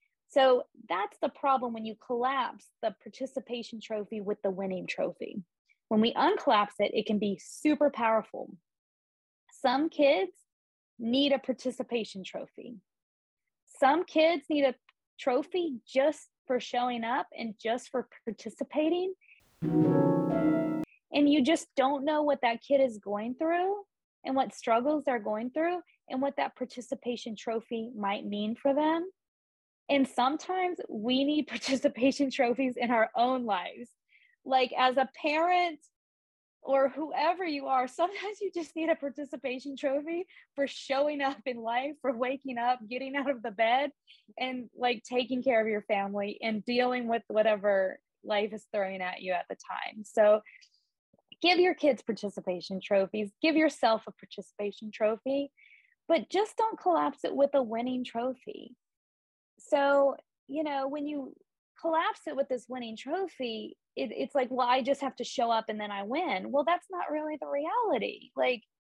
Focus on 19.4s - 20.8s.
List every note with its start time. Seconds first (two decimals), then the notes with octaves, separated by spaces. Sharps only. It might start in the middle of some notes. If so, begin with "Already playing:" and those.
19.62 E3 F3 B3 D#4 F#4
19.81 D3 F3 C#4 A4 A#4 C#5
20.30 A#3 D#4 E5 F5